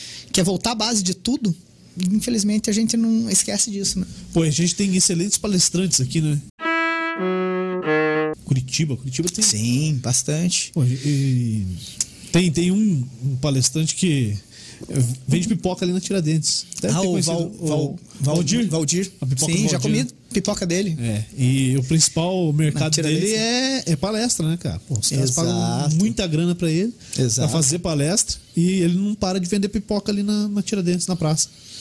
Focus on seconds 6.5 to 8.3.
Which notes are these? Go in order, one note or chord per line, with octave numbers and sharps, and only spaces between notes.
E4
F#3
D#3